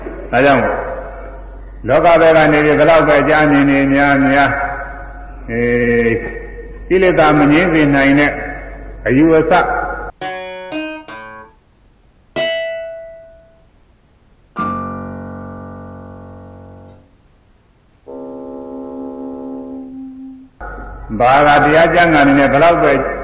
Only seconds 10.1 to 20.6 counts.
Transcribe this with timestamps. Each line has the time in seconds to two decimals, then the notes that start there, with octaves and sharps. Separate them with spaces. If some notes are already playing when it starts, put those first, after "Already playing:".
10.21 F#3
10.72 D#4
11.08 A2
12.36 E5 F#5
14.56 F#1 F#4 D6 F6
18.07 C#2 C4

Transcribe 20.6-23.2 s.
ဘာသာတရားကျမ်းဂန်နေနဲ့ဘယ်တော့ပဲ